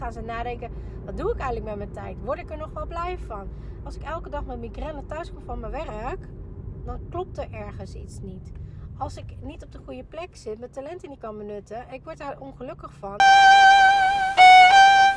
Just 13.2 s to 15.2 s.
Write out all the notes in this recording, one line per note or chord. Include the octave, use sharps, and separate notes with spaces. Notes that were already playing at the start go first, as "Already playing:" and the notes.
Already playing: G5
F#5
G5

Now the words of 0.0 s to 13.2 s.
Gaan ze nadenken, wat doe ik eigenlijk met mijn tijd? Word ik er nog wel blij van? Als ik elke dag met migraine thuis kom van mijn werk, dan klopt er ergens iets niet. Als ik niet op de goede plek zit, mijn talenten niet kan benutten, ik word daar ongelukkig van.